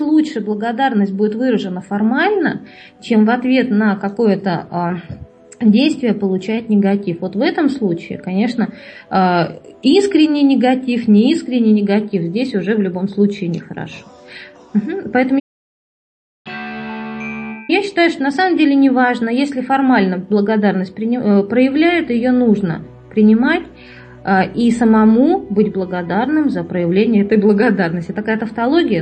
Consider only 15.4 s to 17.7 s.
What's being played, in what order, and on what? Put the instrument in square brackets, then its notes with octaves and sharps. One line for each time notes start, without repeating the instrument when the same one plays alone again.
[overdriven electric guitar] A3 F#4 [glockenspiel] G6 B6 E7
[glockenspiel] A5
D7 D#7